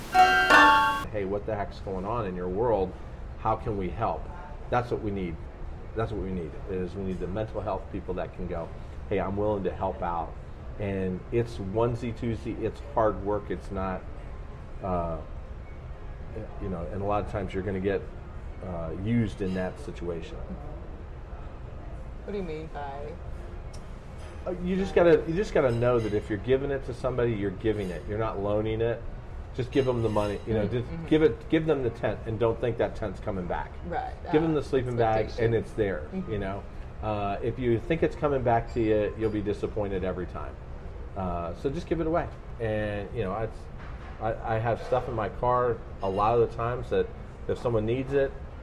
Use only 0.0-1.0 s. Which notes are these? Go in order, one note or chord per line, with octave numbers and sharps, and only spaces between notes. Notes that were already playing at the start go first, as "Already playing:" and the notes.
F#4 E5 F6 G6
D4 C#5 A5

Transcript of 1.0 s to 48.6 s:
Hey, what the heck's going on in your world? How can we help? That's what we need. That's what we need. Is we need the mental health people that can go. Hey, I'm willing to help out. And it's onesie twosie. It's hard work. It's not. Uh, you know, and a lot of times you're going to get uh, used in that situation. What do you mean by? You just gotta you just gotta know that if you're giving it to somebody, you're giving it. You're not loaning it. just give them the money. You know, just give it, give them the tent, and don't think that tent's coming back. Right. Give uh, them the sleeping bag, and it's there. You know, uh, if you think it's coming back to you, you'll be disappointed every time. Uh, so just give it away. And you know, I, I have stuff in my car a lot of the times that if someone needs it,